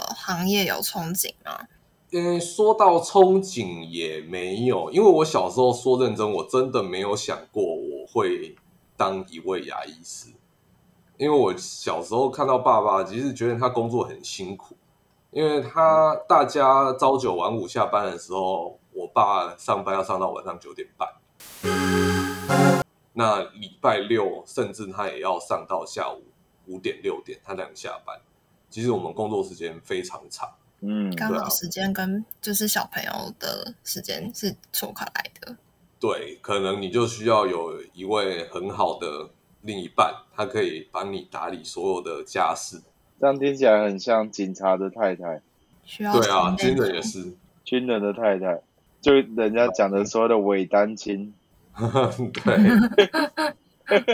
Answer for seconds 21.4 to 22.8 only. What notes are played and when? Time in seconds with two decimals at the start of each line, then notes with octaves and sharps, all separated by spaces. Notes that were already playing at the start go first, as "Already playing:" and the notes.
21.63 F#2 G#4 G6
22.48 C#3 F#3 C4 F5 G#5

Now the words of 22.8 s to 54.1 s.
那礼拜六甚至他也要上到下午五点六点，他才能下班。其实我们工作时间非常长。嗯，刚好时间跟就是小朋友的时间是错开来的。对，可能你就需要有一位很好的另一半，他可以帮你打理所有的家事。这样听起来很像警察的太太、需要对啊，军人也是。军人的太太，就人家讲的所谓的伪单亲。对，